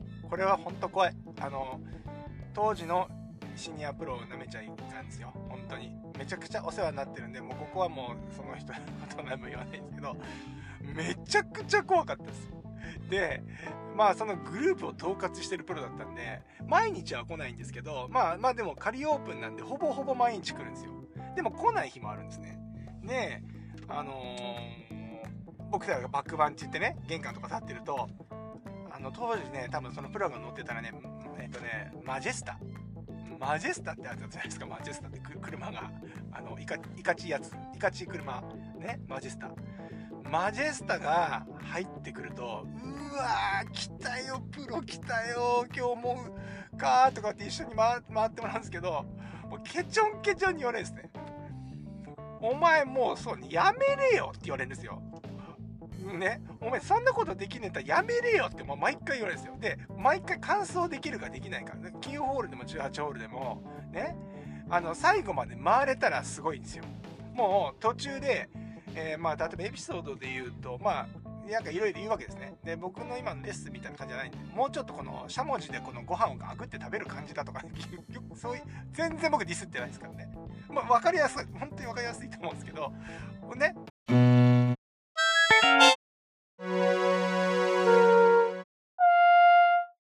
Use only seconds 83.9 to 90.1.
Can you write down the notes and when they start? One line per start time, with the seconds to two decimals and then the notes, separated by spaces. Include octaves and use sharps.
84.08 B2
85.18 E5 G6
85.35 G#6
85.51 A4 C#7
85.62 C#4 A#4 F5 F#5
85.80 C4 C5 A5
86.58 F#3 B4 C#5
87.86 A#4
89.01 F5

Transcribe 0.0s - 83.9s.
これは本当怖い。あの当時のシニアプロを舐めちゃいかんですよ。本当に。めちゃくちゃお世話になってるんで、もうここはもうその人のこと何も言わないんですけど、めちゃくちゃ怖かったです。で、まあそのグループを統括してるプロだったんで、毎日は来ないんですけど、まあまあでも仮オープンなんでほぼほぼ毎日来るんですよ。でも来ない日もあるんですね。で、あのー、僕らがバックバンって言ってね、玄関とか立ってると、あの当時ね、多分そのプロが乗ってたらね、えっとね、マジェスタ。マジェスタってあったじゃないですか、マジェスタって車が。あの、いか、いかちいやつ。いかちい車。ね、マジェスタ。マジェスタが入ってくると、うわー、来たよ、プロ来たよ、今日も、かーとかって一緒に回回ってもらうんですけど、もうケチョンケチョンに言われるんですね。お前もうそう、やめれよって言われるんですよ。ね、お前そんなことできねえんだやめれよってもう毎回言われるんですよ。で、毎回完走できるかできないか。9ホールでも18ホールでも、ね、あの、最後まで回れたらすごいんですよ。もう途中で、えー、まあ、例えばエピソードで言うと、まあ、なんかいろいろ言うわけですね。で、僕の今のレッスンみたいな感じじゃないんで、もうちょっとこの、しゃもじでこのご飯をガグって食べる感じだとか、そういう、全然僕ディスってないですからね。まあ、わかりやすい、本当にわかりやすいと思うんですけど、ね、